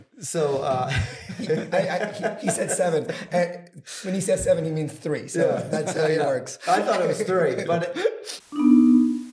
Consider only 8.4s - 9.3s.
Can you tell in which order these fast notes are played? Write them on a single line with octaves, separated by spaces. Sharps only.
D4 D#4 B3